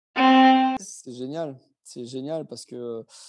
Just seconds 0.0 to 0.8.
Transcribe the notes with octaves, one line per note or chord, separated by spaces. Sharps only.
C4